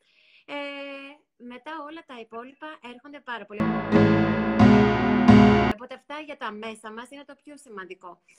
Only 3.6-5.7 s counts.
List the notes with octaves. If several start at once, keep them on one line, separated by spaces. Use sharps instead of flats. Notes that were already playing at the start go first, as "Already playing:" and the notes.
Already playing: A1 A2 E3 G#3 C#6
A1 A2 E3 G#3
C#2 B2 G#3
C#2 B2 G#3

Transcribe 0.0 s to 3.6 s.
ε, μετά όλα τα υπόλοιπα έρχονται πάρα πολύ.